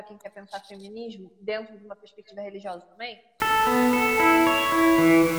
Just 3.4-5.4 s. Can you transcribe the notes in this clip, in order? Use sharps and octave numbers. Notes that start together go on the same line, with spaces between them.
A4
B3
A4
E4
C#5
E4
E3